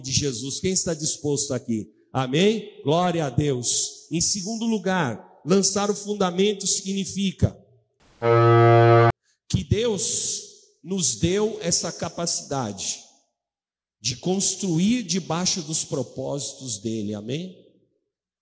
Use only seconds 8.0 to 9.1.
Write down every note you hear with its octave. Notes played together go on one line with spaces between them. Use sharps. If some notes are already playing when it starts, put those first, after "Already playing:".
A#2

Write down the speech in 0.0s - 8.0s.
de Jesus. Quem está disposto aqui? Amém? Glória a Deus. Em segundo lugar, lançar o fundamento significa